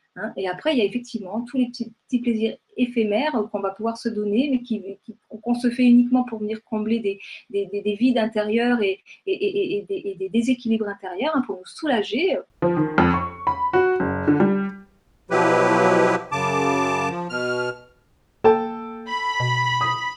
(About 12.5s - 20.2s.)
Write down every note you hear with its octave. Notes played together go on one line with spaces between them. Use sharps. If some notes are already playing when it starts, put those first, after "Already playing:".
F3
D#3
F2
C#6
B5
F#4
F#1
D3
G3
B2 F3 F#3 E4 G4 B4
F#2 C#3 A5 D6
F3
B2 F6
A#3 A4 G5 A5
B5
B2
D#6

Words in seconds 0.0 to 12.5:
Hein. Et après, il y a effectivement tous les petits, plaisirs éphémères qu'on va pouvoir se donner, mais qu'on se fait uniquement pour venir combler des, des, des, vides intérieurs et, des, déséquilibres intérieurs, hein, pour nous soulager.